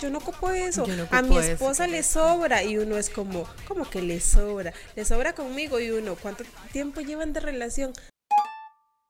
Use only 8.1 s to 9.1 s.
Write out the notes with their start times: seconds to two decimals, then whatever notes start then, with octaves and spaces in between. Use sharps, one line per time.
8.31 G#5
8.38 D6
8.45 A5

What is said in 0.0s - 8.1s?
Yo no ocupo eso. A mi eso, esposa le sobra. Y uno es como, ¿cómo que le sobra? Le sobra conmigo. Y uno, ¿cuánto tiempo llevan de relación?